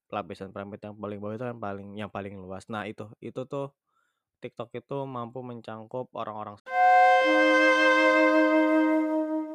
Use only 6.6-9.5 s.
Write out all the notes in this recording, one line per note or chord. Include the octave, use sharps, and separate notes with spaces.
C5 F#5
D#4